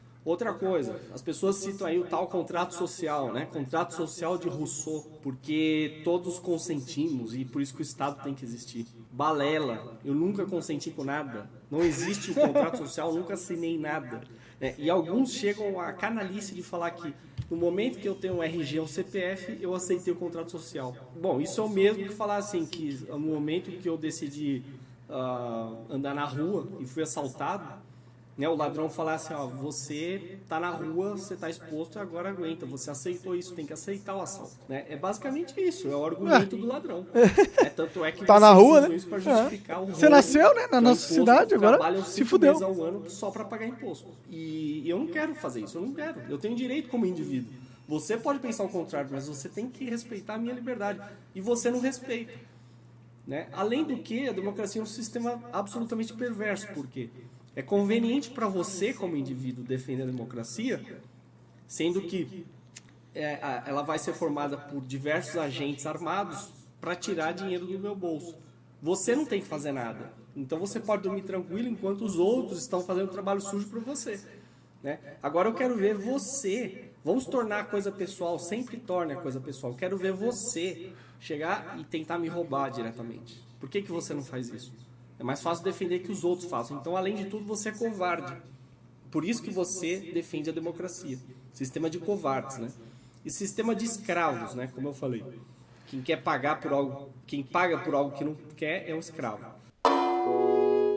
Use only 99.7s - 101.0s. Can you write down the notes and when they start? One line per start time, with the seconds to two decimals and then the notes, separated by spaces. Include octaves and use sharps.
99.85 C#4 F4 D5 F#5 B5
100.26 B2 G#4